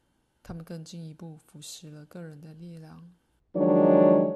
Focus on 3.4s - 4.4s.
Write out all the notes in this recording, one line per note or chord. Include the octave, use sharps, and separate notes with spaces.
D#3 F3 F#3 G#3 D4 C#5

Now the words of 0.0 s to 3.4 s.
他们更进一步腐蚀了个人的力量，